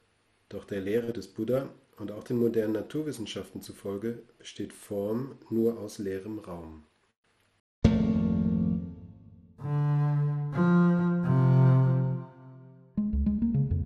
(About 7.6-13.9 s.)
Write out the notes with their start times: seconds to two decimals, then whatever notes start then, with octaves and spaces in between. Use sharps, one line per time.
7.84 G#1 F2 A3 A#3
9.61 D3
10.53 F3
11.24 C3 F3
12.97 G#3
13.13 C#2
13.26 G#3
13.42 A#3
13.54 C#3
13.71 F2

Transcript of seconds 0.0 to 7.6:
Doch der Lehre des Buddha und auch den modernen Naturwissenschaften zufolge besteht Form nur aus leerem Raum.